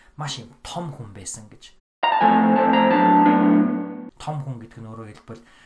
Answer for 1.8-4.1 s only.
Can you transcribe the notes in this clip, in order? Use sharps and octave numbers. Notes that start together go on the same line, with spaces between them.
A#5
A5
A2 F3 A3 C4 G#5
A2 F3 A3 C4 A5
A#5
A2 F#3 B3 D4 A5
A2 F#3 B3 D4